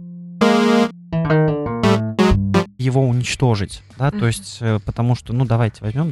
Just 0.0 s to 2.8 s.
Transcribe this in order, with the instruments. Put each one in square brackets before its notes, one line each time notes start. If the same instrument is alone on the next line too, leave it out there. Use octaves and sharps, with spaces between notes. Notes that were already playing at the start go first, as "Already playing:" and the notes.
Already playing: [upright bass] F3
[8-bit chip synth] G#3 A#3
[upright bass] E3
D3
D#3
D3
A#2
[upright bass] A2 [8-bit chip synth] G3 A3
[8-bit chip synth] F#3 G#3
[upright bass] G2
[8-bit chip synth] F3 G3